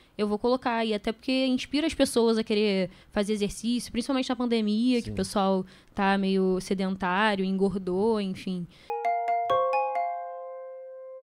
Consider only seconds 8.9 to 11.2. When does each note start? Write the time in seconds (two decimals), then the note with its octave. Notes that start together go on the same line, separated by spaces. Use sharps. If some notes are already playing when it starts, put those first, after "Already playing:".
Already playing: A#4 G#5
9.05 F5
9.28 F5
9.50 C5 C#6
9.73 G#5
9.95 F5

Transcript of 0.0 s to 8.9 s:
eu vou colocar. E até porque inspira as pessoas a querer fazer exercício, principalmente na pandemia, Sim. que o pessoal tá meio sedentário, engordou, enfim.